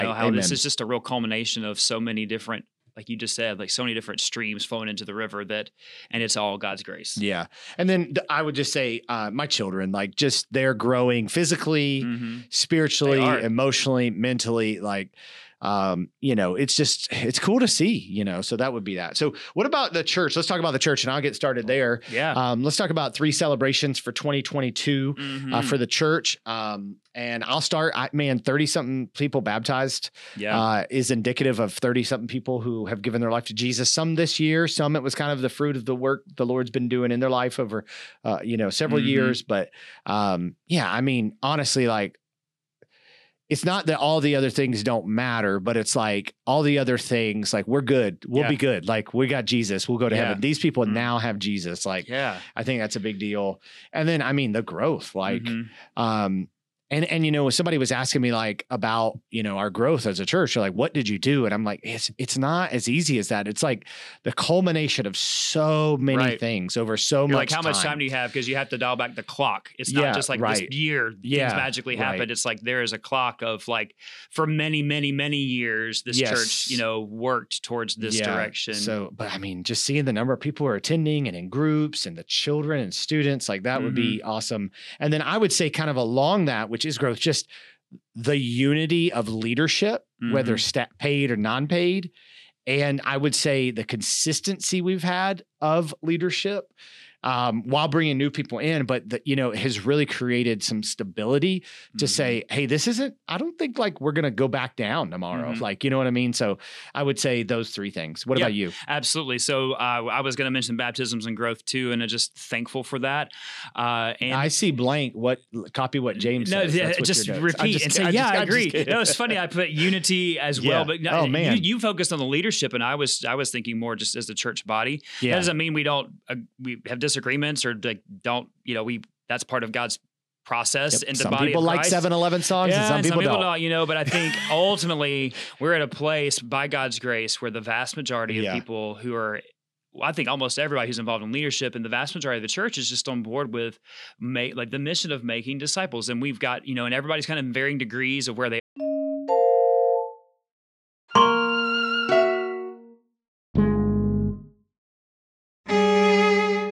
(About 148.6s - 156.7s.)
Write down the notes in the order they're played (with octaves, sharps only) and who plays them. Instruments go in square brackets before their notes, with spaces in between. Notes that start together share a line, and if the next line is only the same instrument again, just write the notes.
[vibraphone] C#4 D#5
A#4 C5 F5 A5
[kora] A#3 [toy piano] C6 C#6 [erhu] F6
[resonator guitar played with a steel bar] F#4 E5
[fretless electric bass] G1 G#3
[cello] G3 G#4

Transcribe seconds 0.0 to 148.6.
know how Amen. this is just a real culmination of so many different like you just said, like so many different streams flowing into the river that, and it's all God's grace. Yeah. And then I would just say, uh, my children, like just they're growing physically, mm-hmm. spiritually, emotionally, mentally, like, um, you know, it's just it's cool to see, you know. So that would be that. So what about the church? Let's talk about the church, and I'll get started there. Yeah. Um, let's talk about three celebrations for 2022 uh, mm-hmm. uh, for the church. Um, and I'll start. I, man, 30 something people baptized. Yeah. Uh, is indicative of 30 something people who have given their life to Jesus. Some this year, some it was kind of the fruit of the work the Lord's been doing in their life over, uh, you know, several mm-hmm. years. But um, yeah, I mean, honestly, like it's not that all the other things don't matter, but it's like all the other things, like we're good, we'll yeah. be good. Like we got Jesus, we'll go to yeah. heaven. These people mm-hmm. now have Jesus. Like, yeah, I think that's a big deal. And then, I mean, the growth, like, mm-hmm. um, and and you know, somebody was asking me like about you know our growth as a church. They're like, "What did you do?" And I'm like, "It's it's not as easy as that. It's like the culmination of so many right. things over so You're much. Like how time. much time do you have? Because you have to dial back the clock. It's not yeah, just like right. this year yeah, things magically happen. Right. It's like there is a clock of like for many many many years this yes. church you know worked towards this yeah. direction. So, but I mean, just seeing the number of people who are attending and in groups and the children and students like that mm-hmm. would be mm-hmm. awesome. And then I would say kind of along that, which is growth, just the unity of leadership, mm-hmm. whether stat paid or non-paid, and I would say the consistency we've had of leadership um, while bringing new people in, but that you know has really created some stability to mm-hmm. say, hey, this isn't. I don't think like we're gonna go back down tomorrow. Mm-hmm. Like you know what I mean. So I would say those three things. What about you? Absolutely. So uh, I was going to mention baptisms and growth too, and I'm just thankful for that. Uh, and I see blank. What copy what James? Said. No, says. yeah, just repeat just, and say, yeah, I agree. no, it's funny. I put unity as yeah. well, but oh man, you, you, focused on the leadership, and I was I was thinking more just as the church body. Yeah. That doesn't mean we don't uh, we have disagreements or like don't you know we that's part of God's process yep. in the some people like 7-eleven songs yeah, and some, people, people, don't. don't. you know but i think ultimately we're at a place by god's grace where the vast majority of yeah. people who are I think almost everybody who's involved in leadership and the vast majority of the church is just on board with make, like the mission of making disciples. And we've got, you know, and everybody's kind of in varying degrees of where they